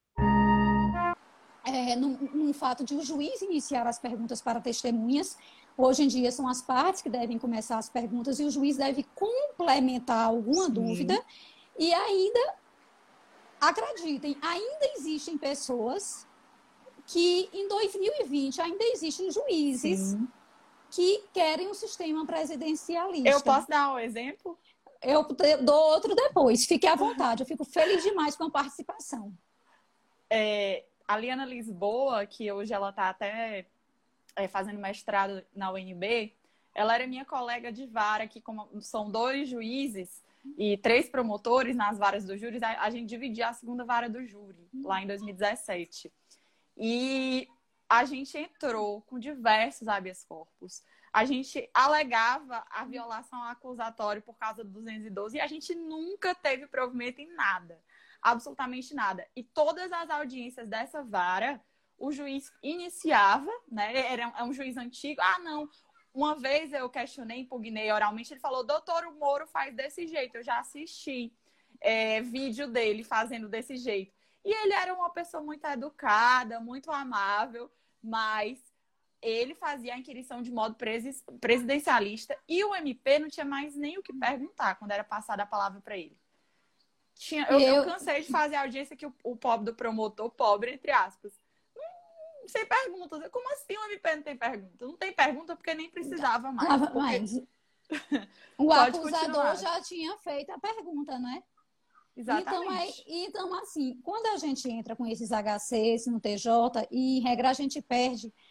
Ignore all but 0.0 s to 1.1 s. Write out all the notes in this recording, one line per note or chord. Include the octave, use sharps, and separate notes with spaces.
C2 G#3 G#4 A5 A#5
F4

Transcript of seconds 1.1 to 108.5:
é, no, no, fato de o juiz iniciar as perguntas para testemunhas Hoje em dia são as partes que devem começar as perguntas e o juiz deve complementar alguma Sim. dúvida. E ainda, acreditem, ainda existem pessoas que em 2020 ainda existem juízes Sim. que querem um sistema presidencialista. Eu posso dar um exemplo? Eu dou outro depois. Fique à vontade. Eu fico feliz demais com a participação. É, a Liana Lisboa, que hoje ela está até é, fazendo mestrado na UNB, ela era minha colega de vara, que como são dois juízes e três promotores nas varas do júri, a, a gente dividia a segunda vara do júri, lá em 2017. E a gente entrou com diversos habeas corpus. A gente alegava a violação acusatória por causa do 212 e a gente nunca teve provimento em nada. Absolutamente nada. E todas as audiências dessa vara, o juiz iniciava, né? Era é um juiz antigo. Ah, não. Uma vez eu questionei, impugnei oralmente, ele falou: doutor, o Moro faz desse jeito. Eu já assisti é, vídeo dele fazendo desse jeito. E ele era uma pessoa muito educada, muito amável, mas ele fazia a inquirição de modo presidencialista e o MP não tinha mais nem o que perguntar quando era passada a palavra para ele. Tinha, eu, eu... eu, cansei de fazer a audiência que o, o, pobre do promotor, pobre, entre aspas, sem perguntas. Como assim o MP não tem pergunta? Não tem pergunta porque nem precisava mais. Porque... mais. o acusador já tinha feito a pergunta, né? Exatamente. Então, é, então, assim, quando a gente entra com esses HCs no TJ, e em regra a gente perde,